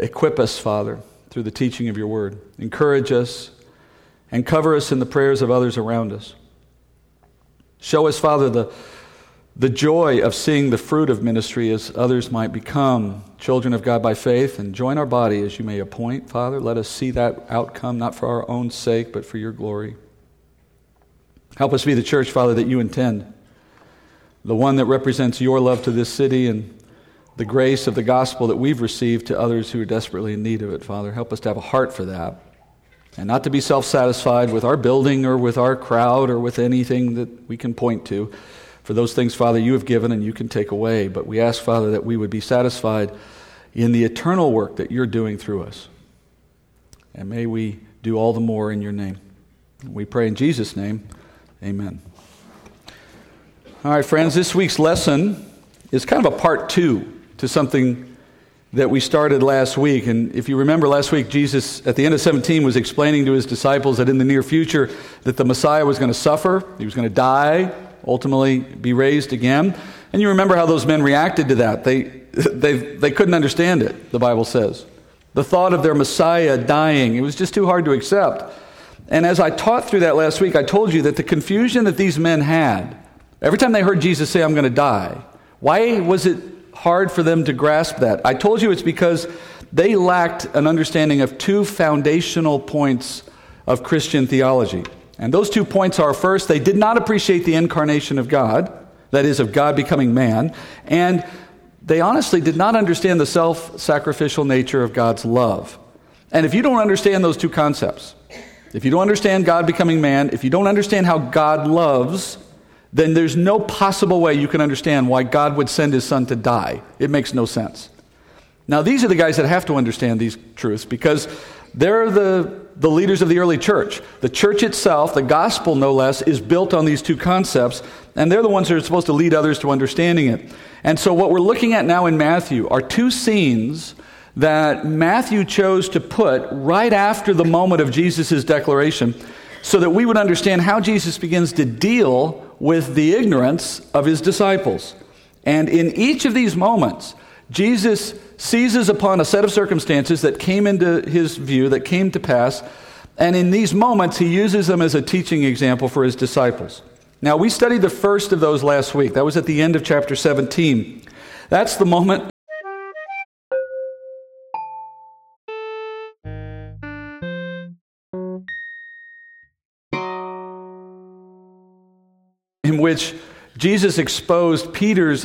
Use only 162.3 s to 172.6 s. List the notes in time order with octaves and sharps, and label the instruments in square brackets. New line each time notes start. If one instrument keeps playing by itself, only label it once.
[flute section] D#5
G4
D#5
G5
[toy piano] C5
A5
[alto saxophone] A4
[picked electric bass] G#1 [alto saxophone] D#3
[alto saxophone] D4
[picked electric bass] F3 [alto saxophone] C5
[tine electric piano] F#3
A#6
[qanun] F#3 D#5 C6 D6